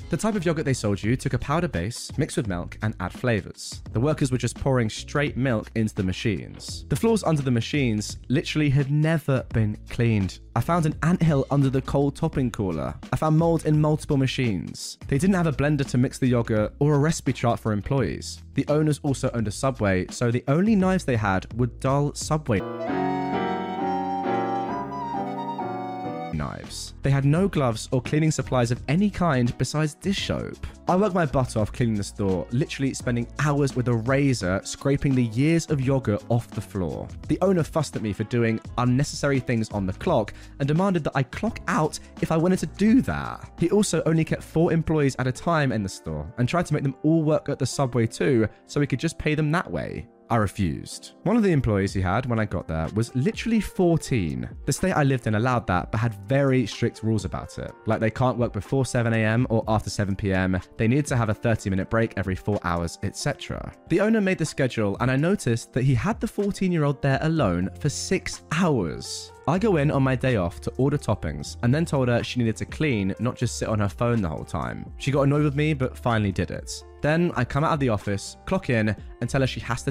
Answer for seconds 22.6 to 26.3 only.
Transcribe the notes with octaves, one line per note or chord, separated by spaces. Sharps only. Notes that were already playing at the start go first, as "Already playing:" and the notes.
Already playing: A#2 A#3 E4 B4
E5
C#2 C#3 F#3 F#5
G2 F#3 A#3 E4 G4
F#2 D3 F#3 C#4 G5
A#2 F#3 A#3 C#4 E4
C#2 C#3 G3 B5
B5
A#5
C#3 G3 B3 G5
F#5
A#5
A#5
A#2 F#3 C#4 F#5
E3 B3 D4